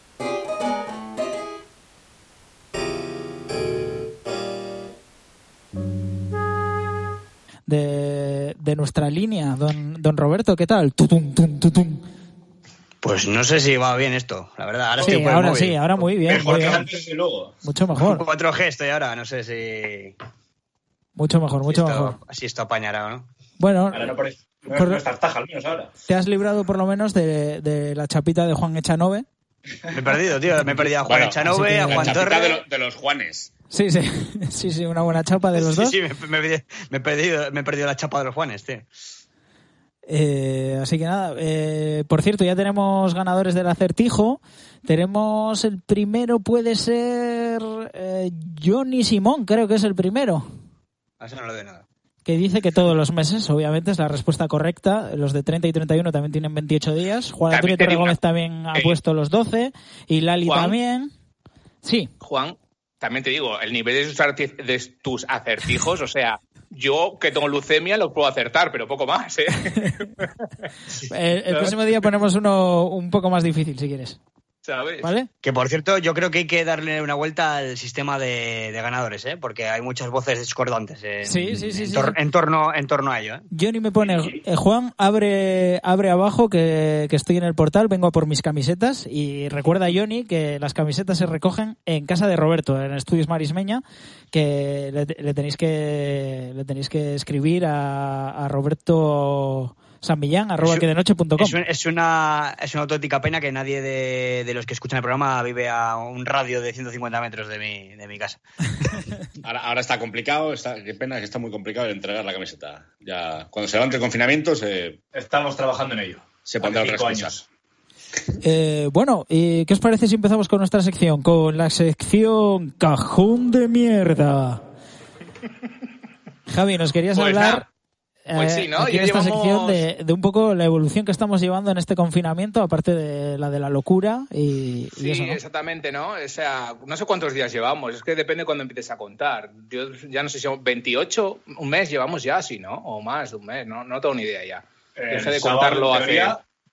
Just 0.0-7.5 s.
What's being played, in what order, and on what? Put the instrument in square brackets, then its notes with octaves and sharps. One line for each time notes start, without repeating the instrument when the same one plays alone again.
[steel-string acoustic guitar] F4 G4 G#4 D5
D#2 D#5
G#3 B3 A#4 D5
A2 A3
F4 G4 D#5 E5
E4 G#4
[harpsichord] E2 C#3 F3 G4 D#5 A#5
A1 D2 B2 G#4 G5
A#2 G3 A#3 C#4 D#4
[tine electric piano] G2 F#3 C#5
[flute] G#4